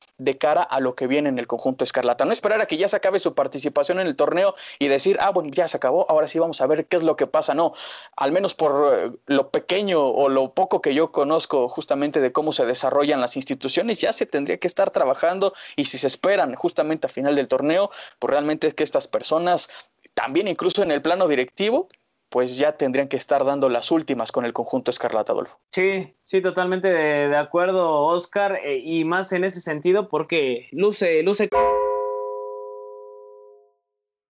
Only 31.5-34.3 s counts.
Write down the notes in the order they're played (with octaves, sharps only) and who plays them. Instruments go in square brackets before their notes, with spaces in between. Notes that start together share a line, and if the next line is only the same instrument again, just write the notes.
[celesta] G#4 C5 F5 B5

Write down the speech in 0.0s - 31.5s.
de cara a lo que viene en el conjunto escarlata. No esperar a que ya se acabe su participación en el torneo y decir, ah, bueno, ya se acabó, ahora sí vamos a ver qué es lo que pasa. No, al menos por eh, lo pequeño o lo poco que yo conozco justamente de cómo se desarrollan las instituciones, ya se tendría que estar trabajando y si se esperan justamente a final del torneo, pues realmente es que estas personas también incluso en el plano directivo pues ya tendrían que estar dando las últimas con el conjunto Escarlata, Adolfo. Sí, sí, totalmente de, acuerdo, Oscar, eh, y más en ese sentido porque luce, luce